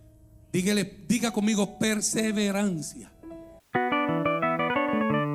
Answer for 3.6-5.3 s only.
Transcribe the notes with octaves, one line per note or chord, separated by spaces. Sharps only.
B3 F#4
D4 D5
E3
E3 D5
B3 E5
B3 D5
B4
D4 C#5
C#5
A3
C#5
D3 D5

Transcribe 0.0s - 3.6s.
Dígale, diga conmigo perseverancia.